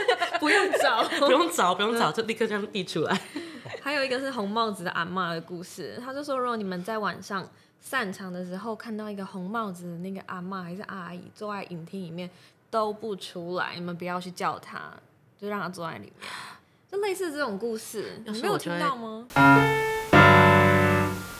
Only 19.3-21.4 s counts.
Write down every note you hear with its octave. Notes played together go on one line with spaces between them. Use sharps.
C#3
A4
G2 D3 F#3 D4 F6